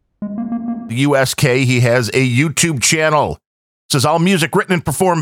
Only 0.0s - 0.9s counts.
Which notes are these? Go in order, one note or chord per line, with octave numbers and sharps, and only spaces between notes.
G#3
A#3
A#3
A#3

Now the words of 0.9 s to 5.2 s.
U S K. He has a YouTube channel. It says all music written and performed